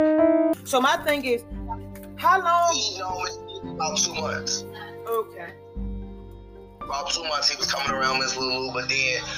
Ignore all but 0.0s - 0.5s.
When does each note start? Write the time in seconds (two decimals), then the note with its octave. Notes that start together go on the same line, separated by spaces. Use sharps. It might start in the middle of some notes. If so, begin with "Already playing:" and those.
Already playing: D#4
0.18 E4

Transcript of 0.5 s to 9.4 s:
So my thing is, how long? About two months. Okay about two months he was coming around Miss Lulu, but then,